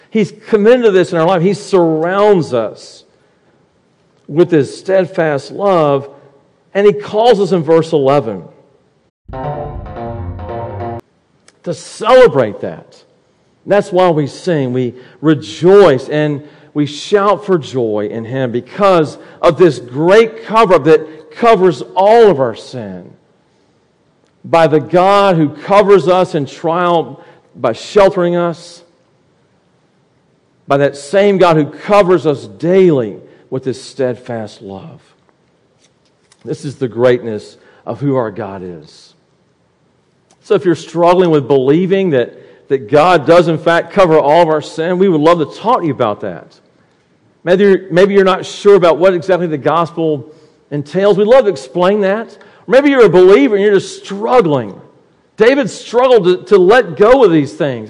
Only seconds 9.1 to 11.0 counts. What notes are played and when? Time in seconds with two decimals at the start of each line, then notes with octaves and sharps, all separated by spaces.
9.29 A#2
9.33 C3
9.43 D3
9.54 A#2
9.64 A#2
9.75 G2
9.85 G#2
9.96 A#2
10.06 G2
10.17 F2
10.28 G2
10.39 G#2
10.48 A#2
10.59 G#2
10.69 G2
10.80 A#2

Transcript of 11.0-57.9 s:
to celebrate that. That's why we sing. We rejoice and we shout for joy in Him because of this great cover that covers all of our sin. By the God who covers us in trial by sheltering us, by that same God who covers us daily with His steadfast love. This is the greatness of who our God is. So if you're struggling with believing that that God does, in fact, cover all of our sin, we would love to talk to you about that. Maybe you're, maybe you're not sure about what exactly the gospel entails. We'd love to explain that. Maybe you're a believer and you're just struggling. David struggled to, to let go of these things.